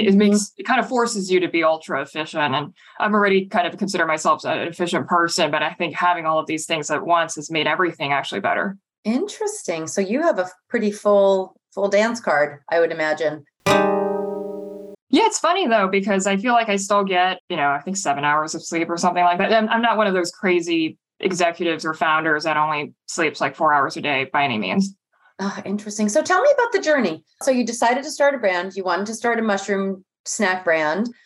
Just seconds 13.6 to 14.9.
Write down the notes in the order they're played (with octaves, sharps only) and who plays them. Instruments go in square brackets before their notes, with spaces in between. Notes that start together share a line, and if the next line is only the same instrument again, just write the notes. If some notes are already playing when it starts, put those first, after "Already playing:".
[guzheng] G3 G#3 D#4